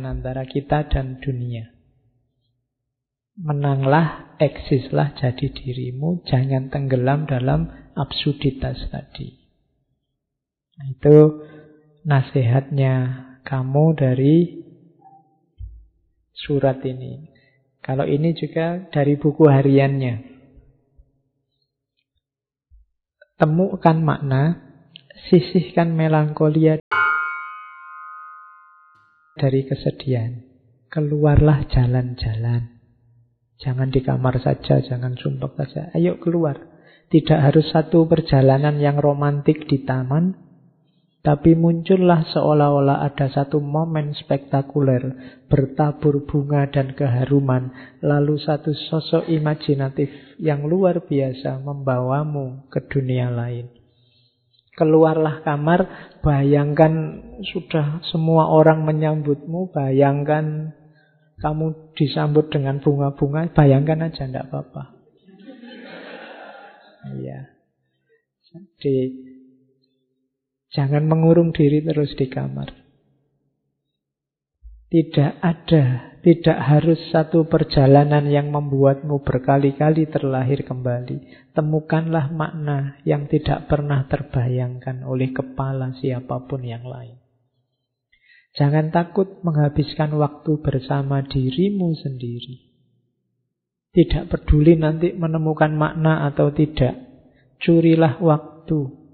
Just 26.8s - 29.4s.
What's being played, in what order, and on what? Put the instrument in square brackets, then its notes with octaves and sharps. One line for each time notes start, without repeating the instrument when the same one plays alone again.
[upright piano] C6 D#6 F6 F#6 C#7